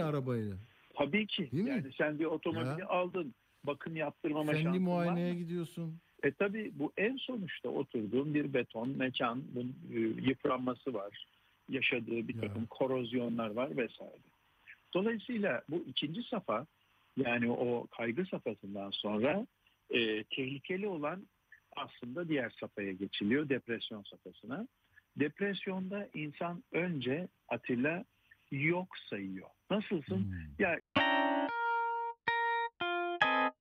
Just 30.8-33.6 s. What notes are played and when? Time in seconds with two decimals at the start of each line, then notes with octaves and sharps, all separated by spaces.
30.96 C#4 D4 E4 G5 A#5
31.49 A#4
32.28 A#4
32.81 F4
33.22 C4 A4 B4 D#5 G#5